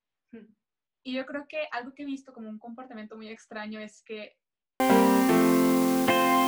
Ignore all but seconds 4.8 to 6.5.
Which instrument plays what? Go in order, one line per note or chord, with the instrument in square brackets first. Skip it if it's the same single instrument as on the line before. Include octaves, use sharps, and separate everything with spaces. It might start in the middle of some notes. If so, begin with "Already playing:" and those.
Already playing: [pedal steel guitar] C4 G4 C5
[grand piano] G3 A#3
F3 A3
[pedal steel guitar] C4 F4 C5